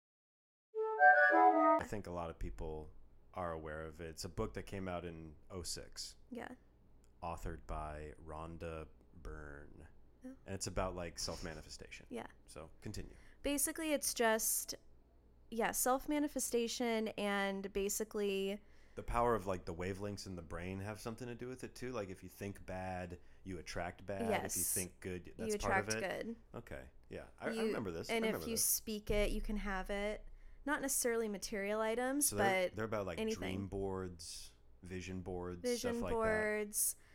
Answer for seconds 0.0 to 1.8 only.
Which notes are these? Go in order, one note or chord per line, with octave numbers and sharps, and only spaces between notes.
A4
D5 F#5 G6
D5 F#6 G#6
E4 G#4 F#5
D#4 E5